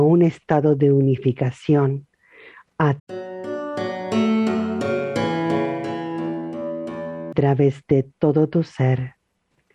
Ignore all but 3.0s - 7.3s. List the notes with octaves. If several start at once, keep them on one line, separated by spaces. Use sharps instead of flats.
F#3
D4
F#3
A3
F#2
C#3
E3
C#3
E3
E2
E2
E2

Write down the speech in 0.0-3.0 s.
un estado de unificación a